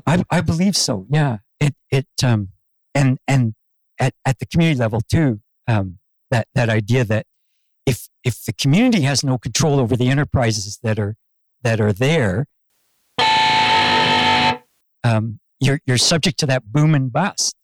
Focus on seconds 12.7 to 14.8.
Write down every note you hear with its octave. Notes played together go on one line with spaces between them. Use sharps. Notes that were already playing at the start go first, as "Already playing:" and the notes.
B3 A4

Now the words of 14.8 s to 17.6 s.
um, you're you're subject to that boom and bust.